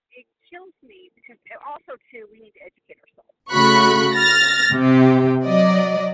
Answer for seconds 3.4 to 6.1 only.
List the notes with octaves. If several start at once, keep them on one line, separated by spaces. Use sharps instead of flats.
C#3 A3 F#4 B5 C#6 F#6
F6 A6 A#6
C3 G4
F#3 D5 D#5